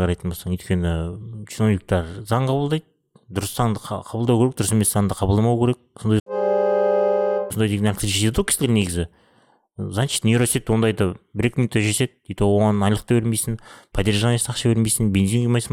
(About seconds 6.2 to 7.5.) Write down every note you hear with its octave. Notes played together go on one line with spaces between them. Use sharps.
G3 G#4 C5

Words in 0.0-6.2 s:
қарайтын болсаң өйткені чиновниктер заң қабылдайды. Дұрыс заңды қабылдау керек дұрыс емес заңды қабылдамау керек. Сондай